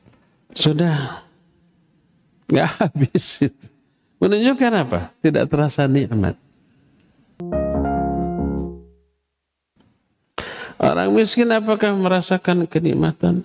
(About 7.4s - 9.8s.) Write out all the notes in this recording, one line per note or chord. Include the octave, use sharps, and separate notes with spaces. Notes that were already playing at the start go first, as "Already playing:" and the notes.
Already playing: F3
C#2 D#5
C#2
F5
F3
F3
C#2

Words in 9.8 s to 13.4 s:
Orang miskin apakah merasakan kenikmatan?